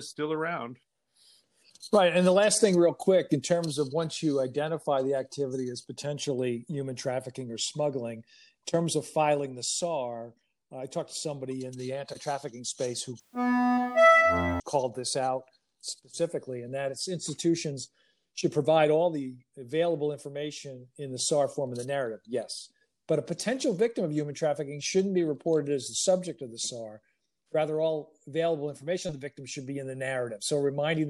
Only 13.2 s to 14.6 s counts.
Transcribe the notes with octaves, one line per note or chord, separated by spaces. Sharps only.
B3
E5
F2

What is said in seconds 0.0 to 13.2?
is still around. Right. And the last thing, real quick, in terms of once you identify the activity as potentially human trafficking or smuggling, in terms of filing the SAR I talked to somebody in the anti-trafficking space who